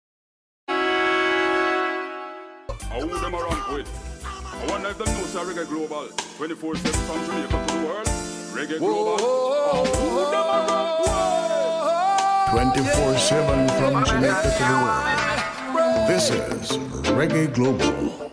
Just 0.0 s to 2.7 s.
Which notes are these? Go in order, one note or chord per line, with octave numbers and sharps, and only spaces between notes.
C#4 D#4 E4 F#4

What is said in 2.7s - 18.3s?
How them around with? I wonder if them know say reggae global. 24 7 from Jamaica to the world. Reggae global. Who them around with? 24 7 from Jamaica to the world. This is Reggae Global.